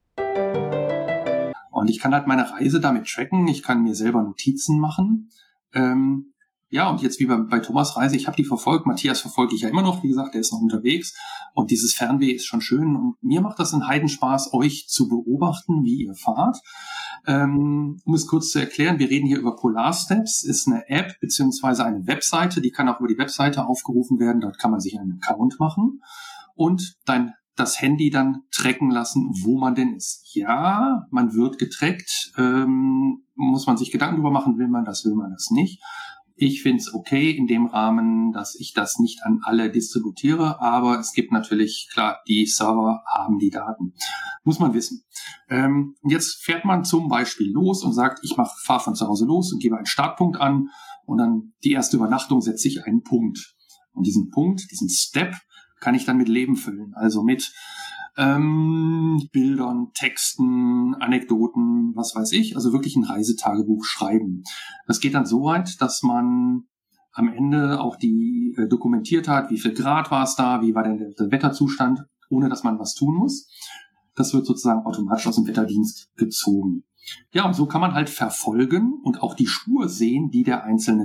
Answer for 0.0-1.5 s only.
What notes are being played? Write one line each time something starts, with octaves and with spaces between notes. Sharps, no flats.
G4 E5
G3 D5
D3 A#4
D4 C5
E4 E5
E3 E5
C3 D5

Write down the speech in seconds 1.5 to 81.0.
Und ich kann halt meine Reise damit tracken, ich kann mir selber Notizen machen. Ähm, ja, und jetzt wie bei, bei Thomas Reise, ich habe die verfolgt, Matthias verfolge ich ja immer noch, wie gesagt, der ist noch unterwegs. Und dieses Fernweh ist schon schön. Und mir macht das einen Heidenspaß, euch zu beobachten, wie ihr fahrt. Ähm, um es kurz zu erklären, wir reden hier über Polar Steps, ist eine App beziehungsweise eine Webseite, die kann auch über die Webseite aufgerufen werden, dort kann man sich einen Account machen. Und dein das Handy dann tracken lassen, wo man denn ist. Ja, man wird getrackt, ähm, muss man sich Gedanken darüber machen, will man das, will man das nicht. Ich finde es okay in dem Rahmen, dass ich das nicht an alle distributiere, aber es gibt natürlich, klar, die Server haben die Daten. Muss man wissen. Ähm, jetzt fährt man zum Beispiel los und sagt, ich fahre von zu Hause los und gebe einen Startpunkt an und dann die erste Übernachtung setze ich einen Punkt. Und diesen Punkt, diesen Step, kann ich dann mit Leben füllen. Also mit ähm, Bildern, Texten, Anekdoten, was weiß ich. Also wirklich ein Reisetagebuch schreiben. Das geht dann so weit, dass man am Ende auch die äh, dokumentiert hat, wie viel Grad war es da, wie war denn der, der Wetterzustand, ohne dass man was tun muss. Das wird sozusagen automatisch aus dem Wetterdienst gezogen. Ja, und so kann man halt verfolgen und auch die Spur sehen, die der Einzelne